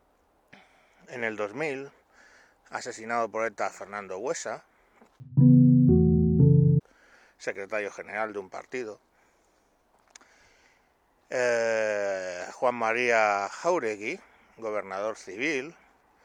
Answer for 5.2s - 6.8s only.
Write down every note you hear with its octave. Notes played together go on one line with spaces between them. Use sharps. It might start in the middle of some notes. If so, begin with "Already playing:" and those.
C#3 E3 B3
E2 E3 A3 F#4
F#2 C#3 E3 C#4 A4